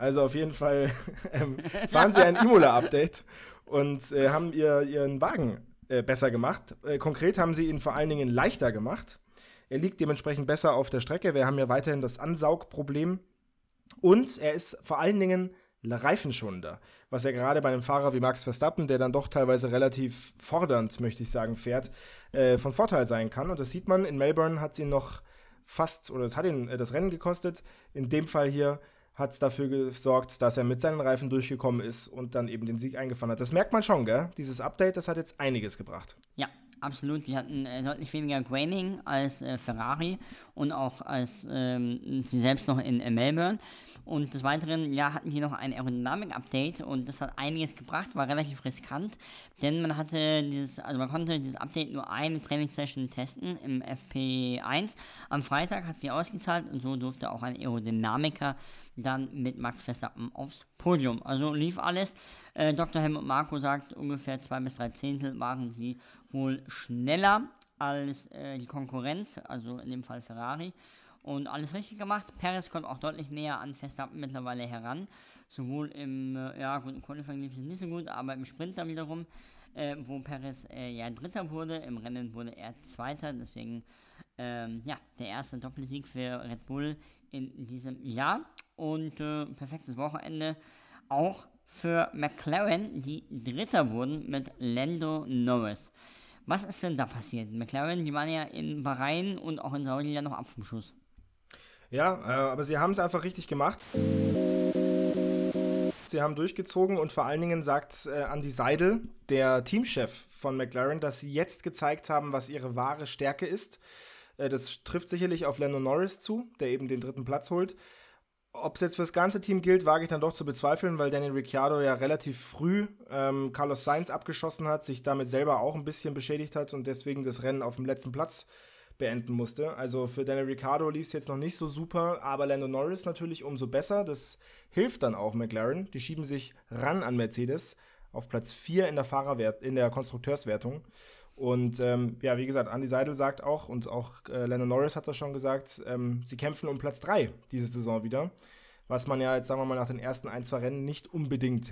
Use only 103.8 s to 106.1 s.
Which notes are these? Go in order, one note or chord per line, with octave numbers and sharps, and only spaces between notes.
G2 D#3 A3 C4
F#3 C4 D#4
F#3 C4 D#4
F#3 C4 D#4
F#3 C4 D#4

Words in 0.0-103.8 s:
Also auf jeden Fall ähm, fahren sie ein Imola Update und äh, haben ihr, ihren Wagen äh, besser gemacht. Äh, konkret haben sie ihn vor allen Dingen leichter gemacht. Er liegt dementsprechend besser auf der Strecke. Wir haben ja weiterhin das Ansaugproblem. Und er ist vor allen Dingen reifenschonender, was ja gerade bei einem Fahrer wie Max Verstappen, der dann doch teilweise relativ fordernd, möchte ich sagen, fährt, äh, von Vorteil sein kann. Und das sieht man, in Melbourne hat sie noch fast, oder es hat ihn äh, das Rennen gekostet. In dem Fall hier hat es dafür gesorgt, dass er mit seinen Reifen durchgekommen ist und dann eben den Sieg eingefahren hat. Das merkt man schon, gell? Dieses Update, das hat jetzt einiges gebracht. Ja, absolut. Die hatten äh, deutlich weniger Graining als äh, Ferrari und auch als ähm, sie selbst noch in äh, Melbourne. Und des Weiteren, ja, hatten die noch ein Aerodynamik-Update und das hat einiges gebracht, war relativ riskant, denn man hatte dieses, also man konnte dieses Update nur eine Trainingssession testen im FP1. Am Freitag hat sie ausgezahlt und so durfte auch ein Aerodynamiker dann mit Max Verstappen aufs Podium. Also lief alles. Äh, Dr. Helmut Marko sagt, ungefähr zwei bis drei Zehntel waren sie wohl schneller als äh, die Konkurrenz, also in dem Fall Ferrari und alles richtig gemacht. Perez kommt auch deutlich näher an Verstappen mittlerweile heran. Sowohl im, äh, ja gut, im Qualifying lief es nicht so gut, aber im Sprint dann wiederum, äh, wo Perez äh, ja Dritter wurde, im Rennen wurde er Zweiter, deswegen ähm, ja, der erste Doppelsieg für Red Bull in diesem Jahr und perfektes Wochenende auch für McLaren, die Dritter wurden mit Lando Norris. Was ist denn da passiert? McLaren, die waren ja in Bahrain und auch in Saudi ja noch ab vom Schuss. Ja, äh, aber sie haben es einfach richtig gemacht.